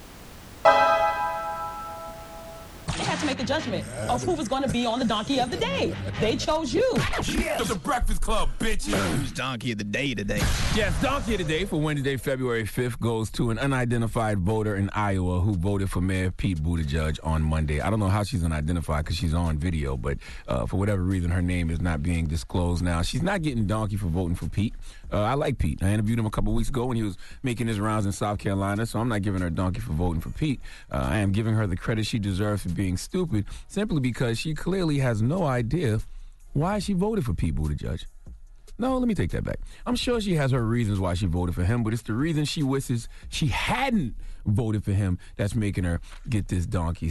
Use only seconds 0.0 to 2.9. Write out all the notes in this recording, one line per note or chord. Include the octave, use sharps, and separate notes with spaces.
E5 G#5 B5 D#6 G6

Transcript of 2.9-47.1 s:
They had to make a judgment of who was going to be on the donkey of the day. They chose you. Yes. The Breakfast Club, bitches. Who's donkey of the day today? Yes, Donkey of the Day for Wednesday, February 5th goes to an unidentified voter in Iowa who voted for Mayor Pete Buttigieg on Monday. I don't know how she's unidentified because she's on video, but uh, for whatever reason, her name is not being disclosed now. She's not getting donkey for voting for Pete. Uh, I like Pete. I interviewed him a couple weeks ago when he was making his rounds in South Carolina, so I'm not giving her donkey for voting for Pete. Uh, I am giving her the credit she deserves for being stupid simply because she clearly has no idea why she voted for Pete Buttigieg. No, let me take that back. I'm sure she has her reasons why she voted for him, but it's the reason she wishes she hadn't voted for him that's making her get this donkey.